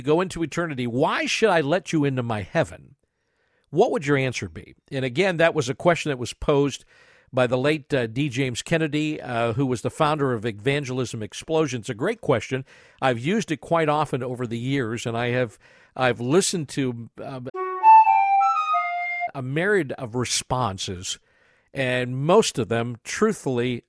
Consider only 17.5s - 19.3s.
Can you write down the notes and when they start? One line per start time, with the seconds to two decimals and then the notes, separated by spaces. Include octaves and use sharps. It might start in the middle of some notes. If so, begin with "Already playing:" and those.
17.54 F#4
17.82 A5
18.06 G5
18.40 E6
18.54 D#6
18.73 F5